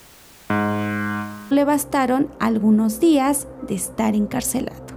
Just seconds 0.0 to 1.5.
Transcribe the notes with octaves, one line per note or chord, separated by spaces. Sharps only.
G#2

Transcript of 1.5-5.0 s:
le bastaron algunos días de estar encarcelado.